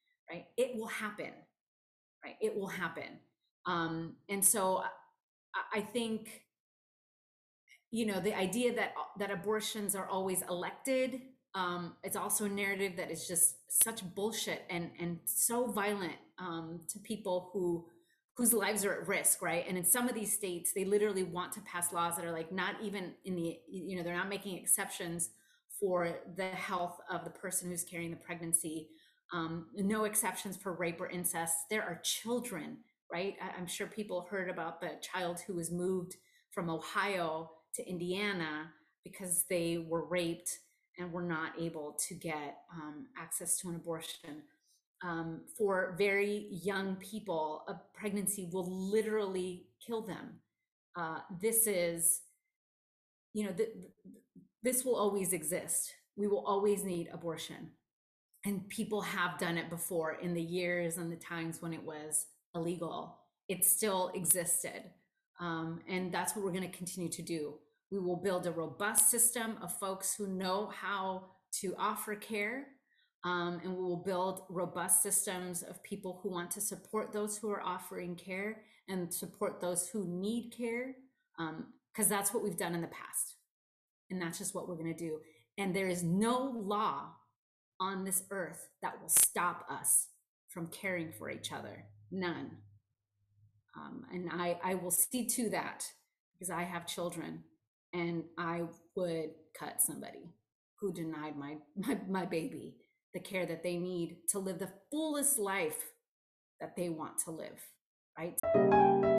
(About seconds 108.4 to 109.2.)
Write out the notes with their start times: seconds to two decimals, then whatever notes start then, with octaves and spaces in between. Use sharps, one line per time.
108.43 E5
108.54 C#3 G3 A#3 D#5
108.72 G#5
108.79 G5
109.03 E5